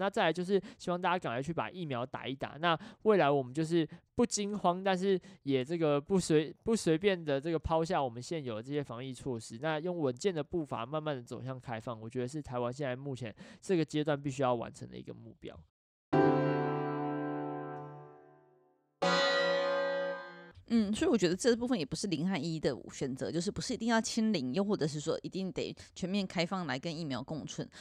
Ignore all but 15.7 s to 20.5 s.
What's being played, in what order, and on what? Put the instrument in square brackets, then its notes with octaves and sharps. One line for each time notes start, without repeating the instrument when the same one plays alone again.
[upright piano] D3 C4 E4 F#4 G4
[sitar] F3 B3 C#4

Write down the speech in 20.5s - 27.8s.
嗯，所以我觉得这部分也不是零和一的选择，就是不是一定要清零，又或者是说一定得全面开放来跟疫苗共存。